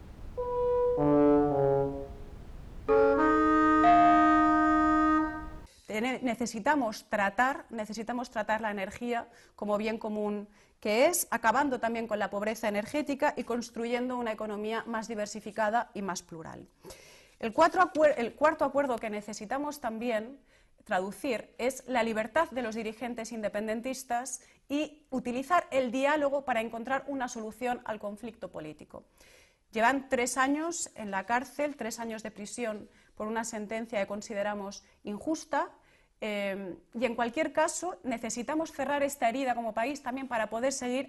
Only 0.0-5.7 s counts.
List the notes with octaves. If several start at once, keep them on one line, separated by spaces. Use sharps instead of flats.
B4
D3
C#3
C#4 A4
D#4
F5